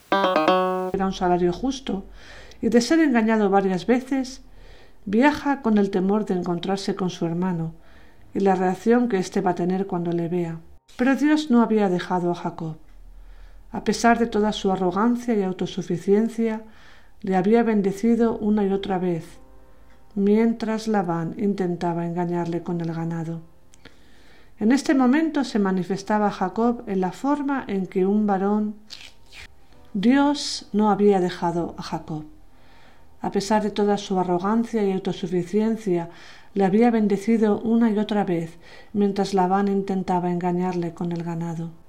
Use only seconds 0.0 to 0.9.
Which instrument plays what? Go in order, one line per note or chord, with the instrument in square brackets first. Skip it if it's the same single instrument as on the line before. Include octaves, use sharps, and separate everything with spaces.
[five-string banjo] G3
F#3
D#3
F#3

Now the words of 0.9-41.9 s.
era un salario justo y de ser engañado varias veces, viaja con el temor de encontrarse con su hermano, y la reacción que éste va a tener cuando le vea. Pero Dios no había dejado a Jacob. A pesar de toda su arrogancia y autosuficiencia, le había bendecido una y otra vez, mientras Labán intentaba engañarle con el ganado. En este momento se manifestaba Jacob en la forma en que un varón Dios no había dejado a Jacob. A pesar de toda su arrogancia y autosuficiencia, le había bendecido una y otra vez, mientras Labán intentaba engañarle con el ganado.